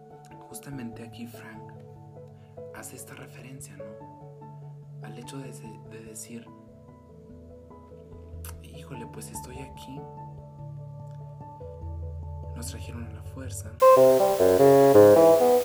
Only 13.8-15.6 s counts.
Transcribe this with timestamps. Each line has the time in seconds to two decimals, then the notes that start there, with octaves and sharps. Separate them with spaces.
13.81 C5
13.96 C3
14.19 G3
14.39 F#2
14.59 C#3
14.94 G#2
15.16 E3
15.40 B3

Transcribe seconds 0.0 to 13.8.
justamente aquí Frank hace esta referencia, ¿no? Al hecho de, de decir, híjole, pues estoy aquí. Nos trajeron a la fuerza.